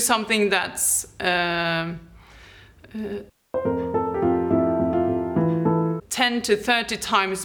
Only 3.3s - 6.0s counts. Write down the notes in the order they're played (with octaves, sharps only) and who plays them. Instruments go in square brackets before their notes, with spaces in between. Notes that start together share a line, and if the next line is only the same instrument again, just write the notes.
[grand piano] C5
[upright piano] F2 [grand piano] A#4
[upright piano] F2 [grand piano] A4
[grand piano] G4
[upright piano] F2 [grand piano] F4
[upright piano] F2 [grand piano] E4
[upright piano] F2
[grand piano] F4
[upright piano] F2
[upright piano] E3 [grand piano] F4
[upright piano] E3 [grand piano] A4